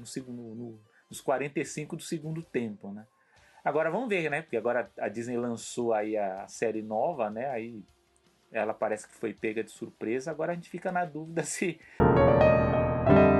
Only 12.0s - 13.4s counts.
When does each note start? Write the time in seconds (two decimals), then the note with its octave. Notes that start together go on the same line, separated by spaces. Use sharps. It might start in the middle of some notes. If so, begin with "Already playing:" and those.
Already playing: E1 D#2 C#3 F3 G#3 A4 A#4
12.16 C#5
12.28 D5
12.41 D#5
12.73 D#5
13.06 F2 D3 G3 E5
13.16 D#5